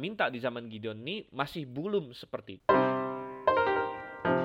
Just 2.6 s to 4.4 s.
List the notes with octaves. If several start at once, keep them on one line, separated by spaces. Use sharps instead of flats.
C3 G3 C5
C5
A#4
G4
A#4
C3 F3